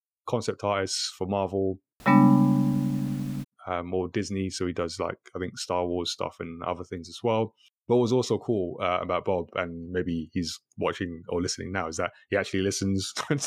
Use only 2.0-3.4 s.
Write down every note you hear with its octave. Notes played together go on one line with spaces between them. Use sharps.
C#3 G3 G#3 B3 D4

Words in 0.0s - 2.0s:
concept artist for Marvel